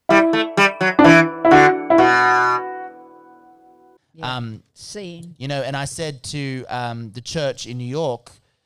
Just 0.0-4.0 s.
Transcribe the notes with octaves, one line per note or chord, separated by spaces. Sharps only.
G3 E4
A3
G3
F#3
D4
E3 E4
E4
D3 F#4
E4
B2 F#4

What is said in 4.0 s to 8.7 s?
Um, Seeing. you know, and I said to um, the church in New York,